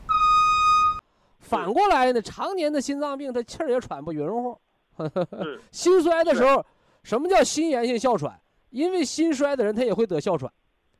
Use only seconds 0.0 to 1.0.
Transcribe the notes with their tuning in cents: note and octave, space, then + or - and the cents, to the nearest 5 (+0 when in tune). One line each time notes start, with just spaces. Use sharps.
D#6 -5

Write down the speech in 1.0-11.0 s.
反过来呢，常年的心脏病，它气儿也喘不匀乎。嗯 心衰的时候，什么叫心源性哮喘？因为心衰的人他也会得哮喘。